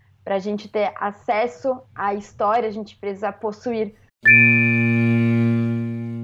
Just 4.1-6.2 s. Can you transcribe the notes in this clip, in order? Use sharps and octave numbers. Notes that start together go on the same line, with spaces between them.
A#2 A6 D7 D#7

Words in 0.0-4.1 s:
Pra gente ter acesso à história, a gente precisa possuir